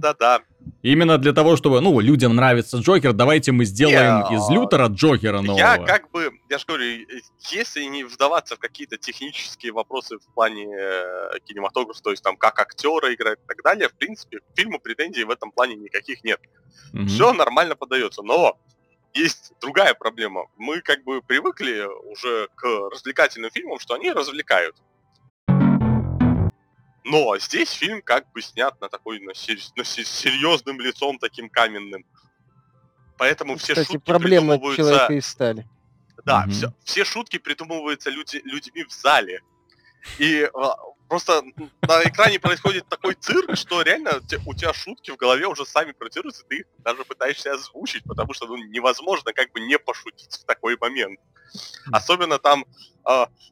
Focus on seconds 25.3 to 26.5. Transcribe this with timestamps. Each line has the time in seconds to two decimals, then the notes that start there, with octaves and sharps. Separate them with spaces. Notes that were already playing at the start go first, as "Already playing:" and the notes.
25.49 C#3 F#3
25.60 D3 G3 A#3 C#4
25.81 F1 B2 A3
25.98 F1
26.20 E2 A#2 E3 B3
26.35 A1 F#2